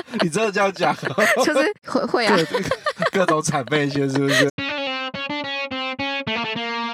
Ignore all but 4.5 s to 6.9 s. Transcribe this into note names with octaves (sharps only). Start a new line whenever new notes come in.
C#4
D4
C#4
C4
C#4
D4
C#4
C4
C#4
A3
A#3
A3
A#3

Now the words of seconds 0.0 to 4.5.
你真的这样讲？就是会会啊，各种谄媚一些，是不是？